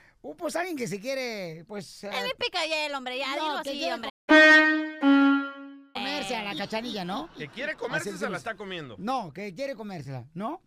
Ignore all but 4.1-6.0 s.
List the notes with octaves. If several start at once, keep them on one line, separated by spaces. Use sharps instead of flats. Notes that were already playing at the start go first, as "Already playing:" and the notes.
D#4
C#4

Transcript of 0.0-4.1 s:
uh, pues alguien que se quiere, pues... Él me pica ya el hombre, ya no, dilo que así, quiere hombre.